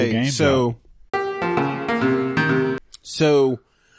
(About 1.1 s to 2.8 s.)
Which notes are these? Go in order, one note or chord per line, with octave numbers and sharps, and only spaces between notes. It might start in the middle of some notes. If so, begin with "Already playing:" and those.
G4
F3
C#3
A#3
C3
D#3
C3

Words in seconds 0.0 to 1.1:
game. so, dropped.